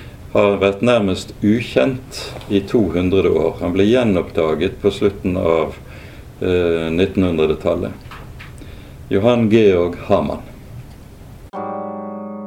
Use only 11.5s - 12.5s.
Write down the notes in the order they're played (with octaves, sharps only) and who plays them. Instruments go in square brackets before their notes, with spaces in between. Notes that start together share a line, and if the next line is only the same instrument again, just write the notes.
[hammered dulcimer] G#2 F#3 G3